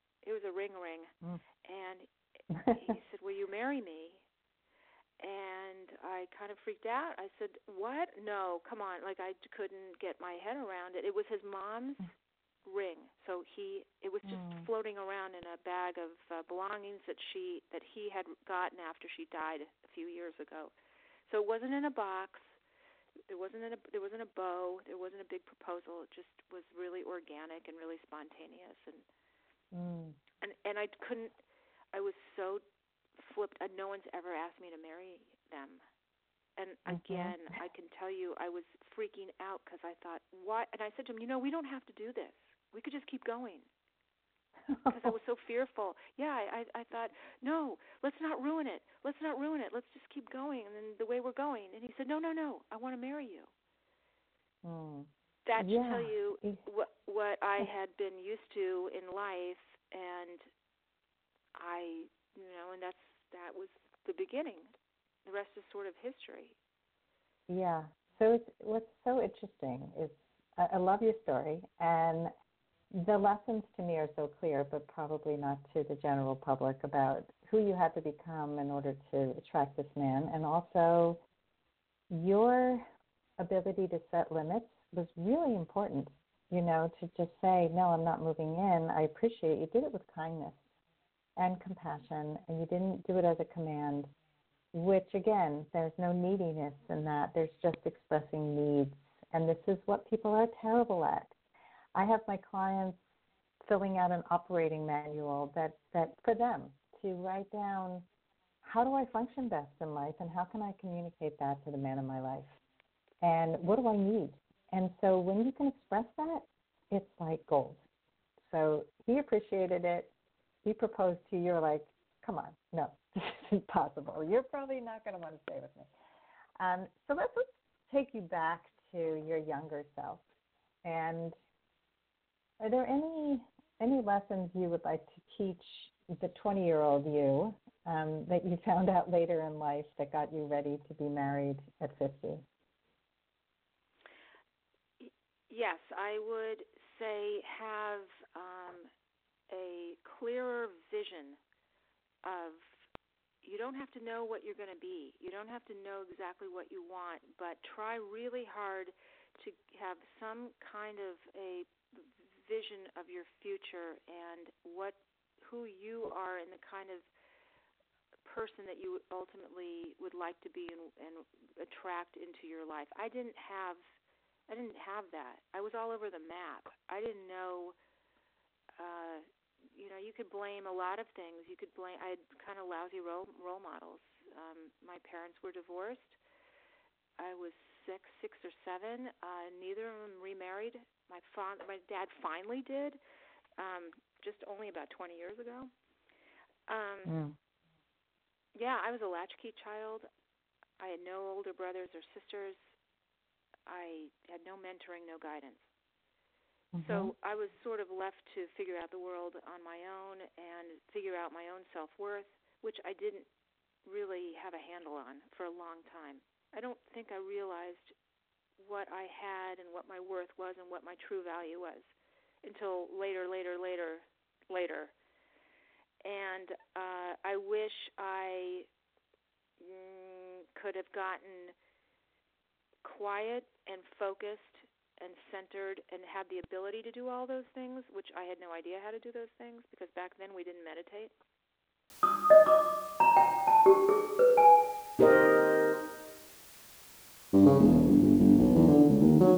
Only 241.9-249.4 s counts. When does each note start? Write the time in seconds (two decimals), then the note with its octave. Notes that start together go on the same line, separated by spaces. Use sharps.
242.03 D#6
242.30 D#5
242.46 D6
243.00 A#5
243.17 G5
243.47 A5
243.66 G4
243.89 G#4
244.19 B4
244.37 G#5
244.99 D#4 G4 A#4 C5 D#5
247.33 G2
247.46 C#3
247.60 E1
247.87 G1
248.02 G1
248.19 G1
248.38 B1
248.55 E2
248.69 D3
248.90 C#2
249.01 D#2
249.21 F#3